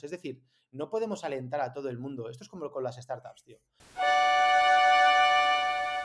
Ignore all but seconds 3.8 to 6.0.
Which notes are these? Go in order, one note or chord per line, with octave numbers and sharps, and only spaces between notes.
D5 F#5